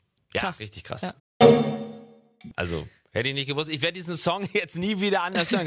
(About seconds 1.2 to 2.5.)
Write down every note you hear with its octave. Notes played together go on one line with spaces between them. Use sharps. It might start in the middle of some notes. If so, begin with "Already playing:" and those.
D#2 A2 D#3 A#3 C#4 D#4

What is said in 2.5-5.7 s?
Also hätte ich nicht gewusst. Ich werde diesen Song jetzt nie wieder anders hören.